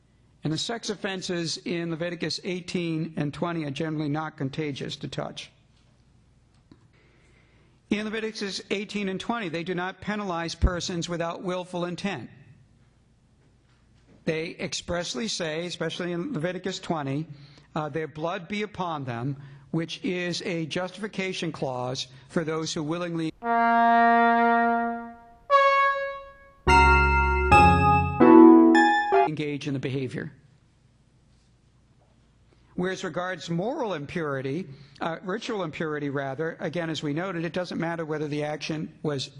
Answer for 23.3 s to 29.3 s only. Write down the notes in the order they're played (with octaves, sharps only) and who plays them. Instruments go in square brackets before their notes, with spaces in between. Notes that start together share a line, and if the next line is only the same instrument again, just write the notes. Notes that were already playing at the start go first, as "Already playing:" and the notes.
[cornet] A#3
C#5
[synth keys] C#2 F#4 A#5 F6 C7 E7
F2 C#3 G#5 D#6 E7
B3 E4 F#4 A4
G#5 A6
G4 F5 G#5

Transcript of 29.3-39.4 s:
engage in the behavior. Whereas regards moral impurity, uh, ritual impurity rather, again, as we noted, it doesn't matter whether the action was